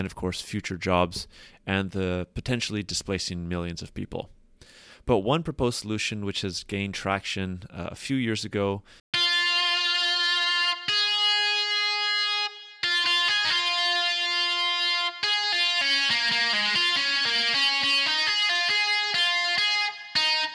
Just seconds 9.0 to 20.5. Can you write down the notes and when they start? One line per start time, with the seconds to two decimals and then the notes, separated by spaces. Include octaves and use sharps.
9.14 F4
10.89 G#4
12.84 F4
13.06 F4
13.28 G#4
13.45 D#4
13.50 F4
15.23 G#4
15.52 F4
15.81 C#4
16.10 A#3
16.32 A#3
16.53 G#3
16.76 F4
16.96 C#4
17.25 A#3
17.54 C#4
17.84 C#4
18.06 D#4
18.27 G#4
18.49 F4
18.70 G#4
19.14 F4
19.58 G#4
20.16 D#4